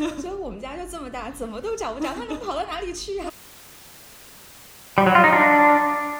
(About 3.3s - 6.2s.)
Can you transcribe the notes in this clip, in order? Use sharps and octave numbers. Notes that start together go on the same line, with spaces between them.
G3
F#3
F4
D#4
D4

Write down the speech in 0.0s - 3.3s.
说我们家就这么大，怎么都找不着，它能跑到哪里去啊？